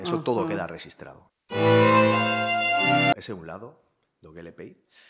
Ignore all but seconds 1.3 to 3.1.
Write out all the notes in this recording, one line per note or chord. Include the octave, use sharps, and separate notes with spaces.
A2 E3 G3 B4
C5
F5
C3 E3 G3 D4